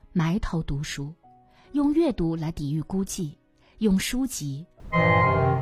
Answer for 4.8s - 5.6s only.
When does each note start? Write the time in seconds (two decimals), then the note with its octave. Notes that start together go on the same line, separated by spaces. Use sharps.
4.92 G2 A#2 E3 F3 D#5 C6
5.22 F#2 C3 D#3